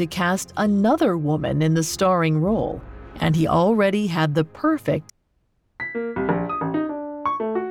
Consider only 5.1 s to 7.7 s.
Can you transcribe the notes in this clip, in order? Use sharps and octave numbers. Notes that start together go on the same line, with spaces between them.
B6
A#3
C2
A#1
D#6
A1
D#4
D4
C#6
A3
F#4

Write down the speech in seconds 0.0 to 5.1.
to cast another woman in the starring role, and he already had the perfect